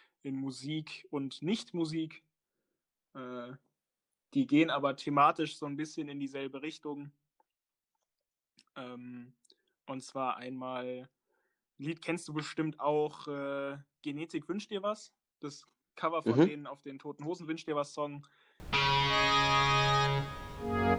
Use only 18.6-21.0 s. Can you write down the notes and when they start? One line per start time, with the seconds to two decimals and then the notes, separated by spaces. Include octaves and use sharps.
18.74 C#3
19.09 D#5 G#5 A#6
20.60 F#2 A#3 G#4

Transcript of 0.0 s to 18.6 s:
in Musik und Nicht-Musik. Äh, die gehen aber thematisch so ein bisschen in dieselbe Richtung. Ähm, und zwar einmal, Lied kennst du bestimmt auch, äh, Genetik wünscht dir was? Das Cover von Mhm. denen auf den Toten Hosen wünscht dir was Song.